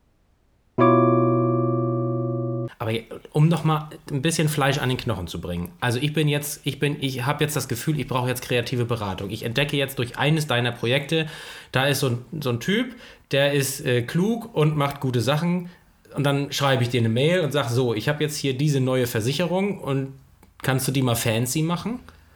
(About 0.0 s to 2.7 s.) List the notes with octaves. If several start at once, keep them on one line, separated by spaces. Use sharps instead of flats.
B2 E4 F4 C#5 D6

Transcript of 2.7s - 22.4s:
Aber um nochmal ein bisschen Fleisch an den Knochen zu bringen. Also ich bin jetzt, ich bin, ich habe jetzt das Gefühl, ich brauche jetzt kreative Beratung. Ich entdecke jetzt durch eines deiner Projekte, da ist so ein, so ein Typ, der ist äh, klug und macht gute Sachen und dann schreibe ich dir eine Mail und sage so, ich habe jetzt hier diese neue Versicherung und kannst du die mal fancy machen?